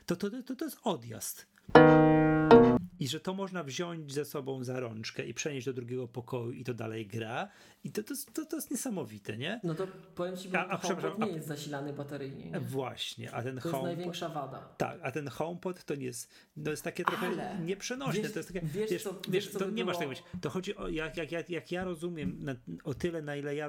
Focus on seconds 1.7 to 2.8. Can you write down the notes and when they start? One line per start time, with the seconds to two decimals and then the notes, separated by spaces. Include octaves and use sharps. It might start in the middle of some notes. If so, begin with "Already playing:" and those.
1.75 D#3 B3
2.51 B2 A#3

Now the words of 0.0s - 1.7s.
To, to, to, to jest odjazd.